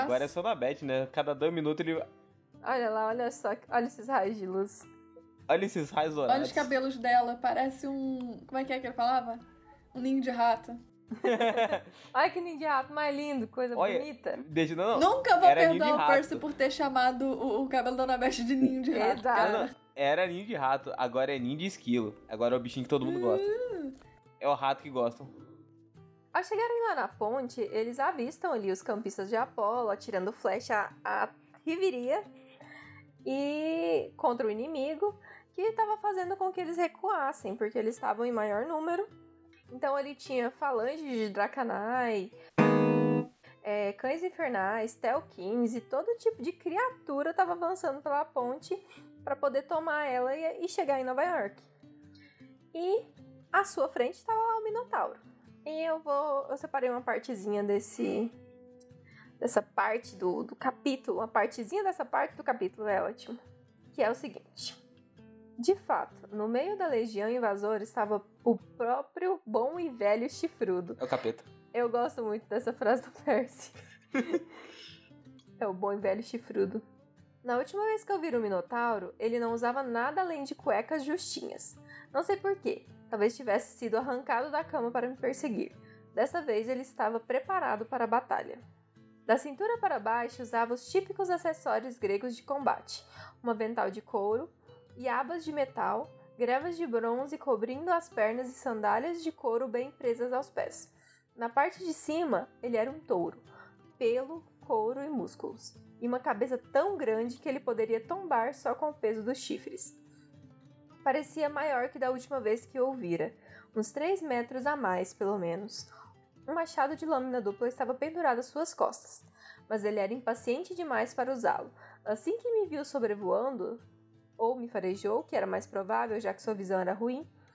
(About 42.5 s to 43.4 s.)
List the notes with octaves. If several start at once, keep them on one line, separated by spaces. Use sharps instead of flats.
D#3 G#3 A#3 B3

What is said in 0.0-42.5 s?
Agora é só Anabete, né? Cada dois minutos ele. Olha lá, olha só, olha esses raios de luz. Olha esses raios dourados. Olha os cabelos dela, parece um. Como é que é que ele falava? Um ninho de rato. Ai, que ninho de rato mais lindo, coisa Olha, bonita. Deixa, não, não. Nunca vou perdoar o Percy por ter chamado o, o cabelo da Anabete de ninho de rato. Exato. Era ninho de rato, agora é ninho de esquilo. Agora é o bichinho que todo mundo gosta. Uh. É o rato que gostam. Ao chegarem lá na ponte, eles avistam ali os campistas de Apolo atirando flecha a Riviria e contra o inimigo, que estava fazendo com que eles recuassem, porque eles estavam em maior número então ele tinha falanges de Dracanai,